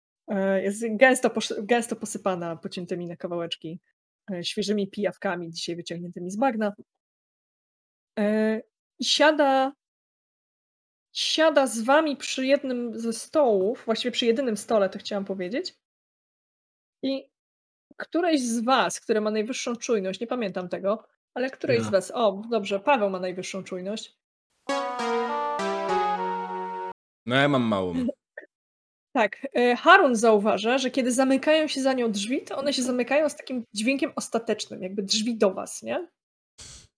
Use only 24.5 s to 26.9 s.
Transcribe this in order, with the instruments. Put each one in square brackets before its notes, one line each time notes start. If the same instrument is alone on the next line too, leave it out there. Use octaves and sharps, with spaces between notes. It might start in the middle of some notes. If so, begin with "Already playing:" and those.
[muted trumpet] B3 [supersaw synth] C#4 C#5
[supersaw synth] A#3 A#4
[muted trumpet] D4
[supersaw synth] G3 G4 [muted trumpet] E4
[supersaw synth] F#3 F#4 [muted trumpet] G#4
[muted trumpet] A#4
A#4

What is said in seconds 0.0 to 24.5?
Jest gęsto, gęsto posypana pociętymi na kawałeczki świeżymi pijawkami, dzisiaj wyciągniętymi z bagna. I siada, siada z wami przy jednym ze stołów, właściwie przy jedynym stole, to chciałam powiedzieć. I któreś z was, które ma najwyższą czujność, nie pamiętam tego, ale któryś z was? O, dobrze, Paweł ma najwyższą czujność.